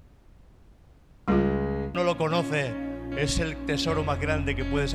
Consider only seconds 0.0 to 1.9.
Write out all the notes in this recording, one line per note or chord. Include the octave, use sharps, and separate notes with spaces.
C#2 G3 G#3 F4